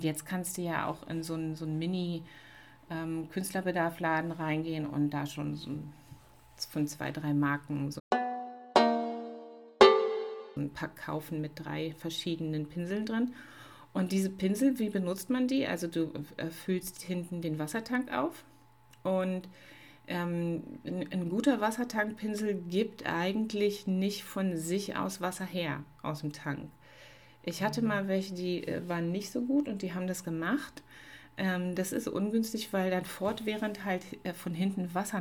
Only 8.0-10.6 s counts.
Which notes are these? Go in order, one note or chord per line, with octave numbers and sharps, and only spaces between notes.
B3
A#3 D#4
G4 A4 C5